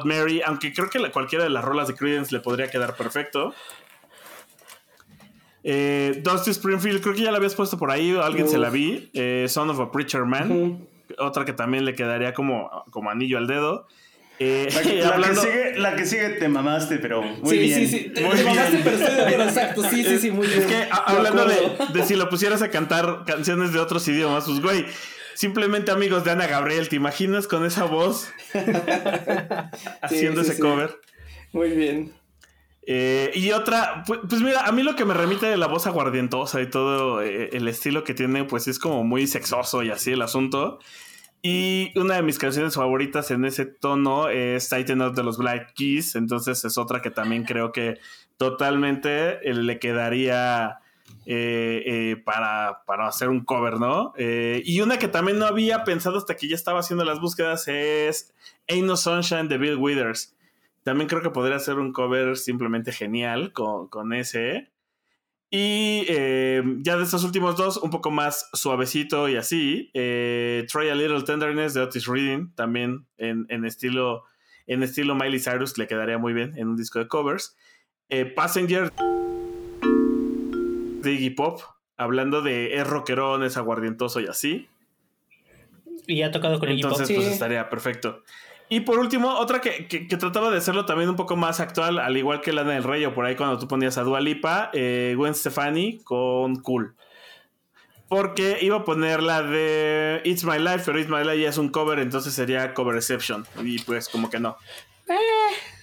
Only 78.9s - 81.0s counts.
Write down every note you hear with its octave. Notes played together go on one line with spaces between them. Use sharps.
F4 A4 G5
B3 C#4 D#4 F4 A4
F4